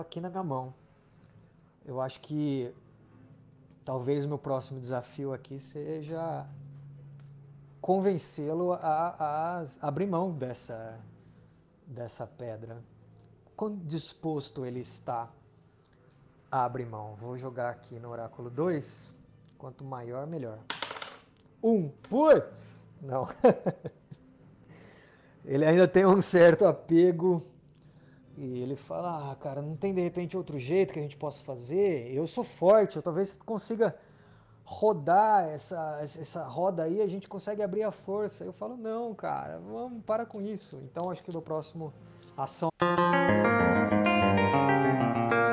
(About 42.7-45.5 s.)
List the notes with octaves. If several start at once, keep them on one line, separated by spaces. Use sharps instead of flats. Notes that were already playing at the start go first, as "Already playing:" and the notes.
F3
F3
C#4
G#2
A#3
F2
G#2
G#2
F4
G2
A#4
C#3
G4
C3
A#2
A#2
A#3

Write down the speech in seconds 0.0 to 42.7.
aqui na minha mão. Eu acho que talvez o meu próximo desafio aqui seja convencê-lo a, a, abrir mão dessa, dessa pedra. Quão disposto ele está a abrir mão? Vou jogar aqui no oráculo 2. Quanto maior, melhor. Um. Putz! Não. ele ainda tem um certo apego. E ele fala: Ah, cara, não tem de repente outro jeito que a gente possa fazer? Eu sou forte, eu talvez consiga rodar essa, essa roda aí, a gente consegue abrir a força. Eu falo, não, cara, vamos, para com isso. Então acho que a próxima ação